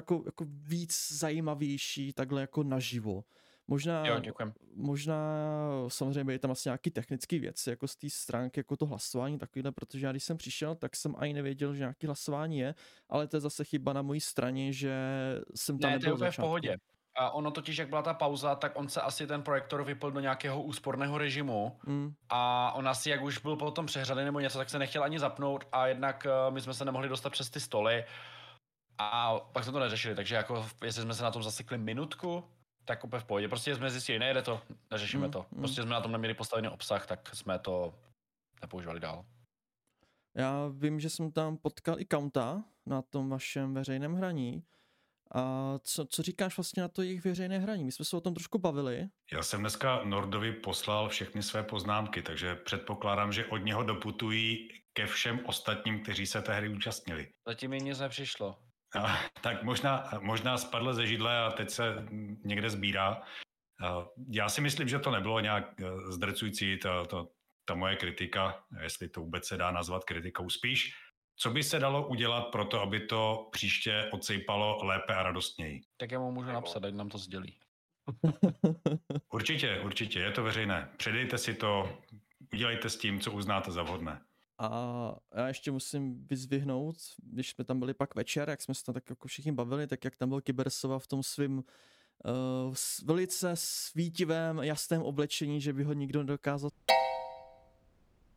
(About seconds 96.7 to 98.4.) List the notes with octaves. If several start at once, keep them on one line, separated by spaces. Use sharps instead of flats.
C5 E5 F#5 G5 A#5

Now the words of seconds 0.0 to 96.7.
jako, jako víc zajímavější takhle jako naživo. Možná, jo, děkujem. možná samozřejmě je tam asi nějaký technický věci, jako z té stránky, jako to hlasování takovýhle, protože já když jsem přišel, tak jsem ani nevěděl, že nějaký hlasování je, ale to je zase chyba na mojí straně, že jsem tam ne, nebyl to je v pohodě. A ono totiž, jak byla ta pauza, tak on se asi ten projektor vypl do nějakého úsporného režimu mm. a on asi, jak už byl potom přehřaden nebo něco, tak se nechtěl ani zapnout a jednak uh, my jsme se nemohli dostat přes ty stoly a pak jsme to neřešili, takže jako jestli jsme se na tom zasekli minutku, tak úplně v pohodě. Prostě jsme zjistili, nejde to, neřešíme mm, to. Mm. Prostě jsme na tom neměli postavený obsah, tak jsme to nepoužívali dál. Já vím, že jsem tam potkal i Kaunta na tom vašem veřejném hraní. A co, co říkáš vlastně na to jejich veřejné hraní? My jsme se o tom trošku bavili. Já jsem dneska Nordovi poslal všechny své poznámky, takže předpokládám, že od něho doputují ke všem ostatním, kteří se té hry účastnili. Zatím mi nic nepřišlo. No, tak možná, možná spadl ze židle a teď se někde sbírá. Já si myslím, že to nebylo nějak e, zdrcující, ta, ta, ta moje kritika, jestli to vůbec se dá nazvat kritikou. Spíš, co by se dalo udělat pro to, aby to příště odsejpalo lépe a radostněji? Tak já mu můžu napsat, ať nám to sdělí. určitě, určitě, je to veřejné. Předejte si to, udělejte s tím, co uznáte za vhodné. A já ještě musím vyzvihnout, když jsme tam byli pak večer, jak jsme se tam tak jako všichni bavili, tak jak tam byl Kybersova v tom svým uh, velice svítivém, jasném oblečení, že by ho nikdo nedokázal